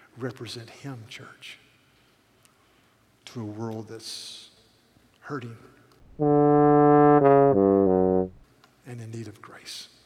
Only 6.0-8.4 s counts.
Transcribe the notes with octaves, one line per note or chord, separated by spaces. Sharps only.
D3
C#3
G2
F#2